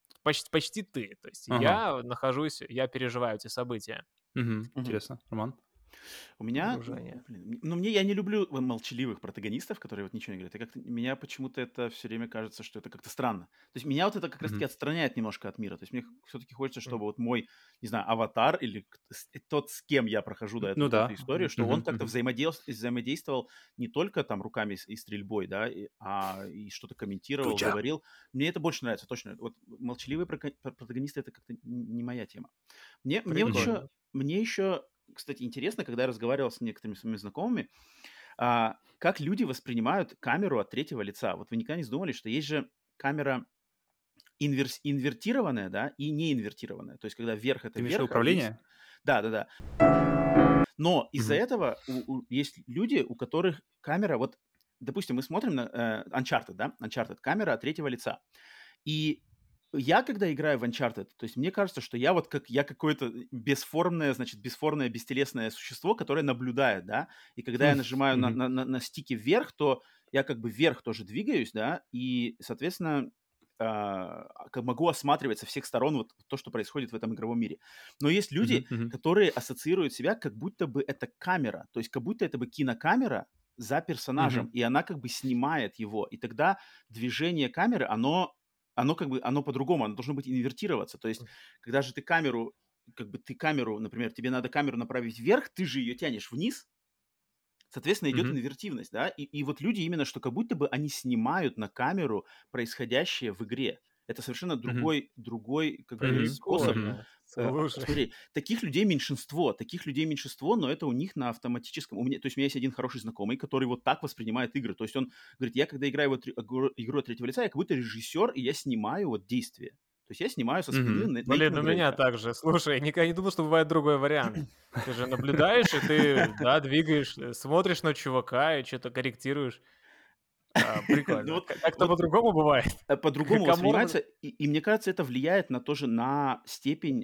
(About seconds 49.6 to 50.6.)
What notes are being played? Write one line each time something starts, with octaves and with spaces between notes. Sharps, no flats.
D2 C#3 E3 E5
D2 C#3 E3